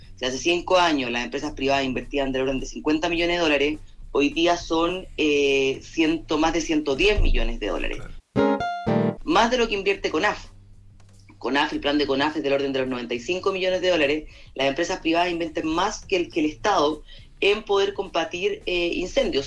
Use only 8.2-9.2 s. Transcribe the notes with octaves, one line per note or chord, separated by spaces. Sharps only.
G#3 C4 C#4 G#4 A#4
F5
A#2 D#3 F3 G3 A3 A#3